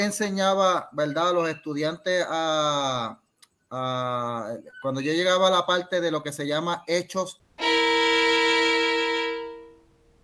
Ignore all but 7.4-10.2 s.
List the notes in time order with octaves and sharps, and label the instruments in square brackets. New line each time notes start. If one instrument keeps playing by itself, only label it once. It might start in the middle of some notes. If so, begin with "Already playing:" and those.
[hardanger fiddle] E4 A#4